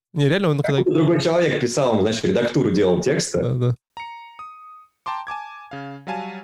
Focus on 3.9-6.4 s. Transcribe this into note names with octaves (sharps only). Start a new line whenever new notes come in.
A#5 C#7
D#6
G5 A5 A#5 C6 D6
G#5 A5 D6 G#6
C#3 F5
F#3 G3 F5 G#5 A5 D#7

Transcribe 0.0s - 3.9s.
Не, реально, он когда... Другой человек писал, он, значит, редактуру делал текста, Да, да.